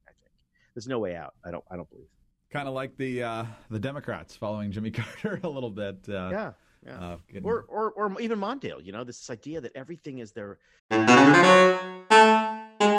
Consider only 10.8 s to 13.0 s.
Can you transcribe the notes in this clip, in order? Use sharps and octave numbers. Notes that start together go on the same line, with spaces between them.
A2
B2
C#3
D3
F3
F#3
A3
G#3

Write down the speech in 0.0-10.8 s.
I think there's no way out. I don't. I don't believe. Kind of like the uh, the Democrats following Jimmy Carter a little bit. Uh, yeah. Yeah. Uh, or, or, or even Mondale, you know, this idea that everything is there.